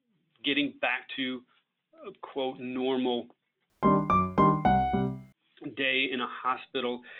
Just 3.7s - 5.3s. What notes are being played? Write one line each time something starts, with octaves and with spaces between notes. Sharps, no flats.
D#3 G3 D4 C6
F#2 D6
D#3 G3 D4 C6
C2 F#5
C3 G3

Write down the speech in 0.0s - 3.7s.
getting back to a quote normal